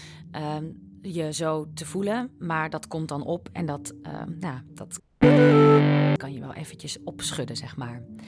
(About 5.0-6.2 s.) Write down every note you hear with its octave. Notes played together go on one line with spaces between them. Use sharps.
D3 B3 D4 B4
D5
B4
A4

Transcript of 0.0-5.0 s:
Um, je zo te voelen, maar dat komt dan op en dat, uh, nou, dat